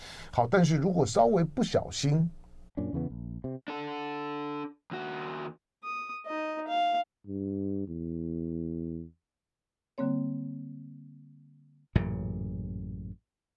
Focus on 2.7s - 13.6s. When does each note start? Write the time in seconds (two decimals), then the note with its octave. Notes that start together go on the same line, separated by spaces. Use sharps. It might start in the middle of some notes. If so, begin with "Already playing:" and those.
2.77 F#2 A#2 C#4 D4
2.93 E2 C#3 E3 B3
3.10 A#1
3.44 C3
3.68 D4 A4
4.91 D#2 F#4
5.84 D#6
6.26 D#4 D#5
6.68 F5
7.27 G2
7.88 E2
9.98 D3 G3 A#3 C4 C#5
11.95 A1 F#2 A#2 C#3